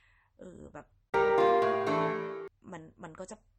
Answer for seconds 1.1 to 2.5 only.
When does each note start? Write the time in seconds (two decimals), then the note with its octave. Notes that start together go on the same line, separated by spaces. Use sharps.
1.14 G3 G4 A#4
1.38 A#3 F4
1.62 A2
1.86 E3 A3 D4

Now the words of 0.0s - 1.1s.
เออแบบ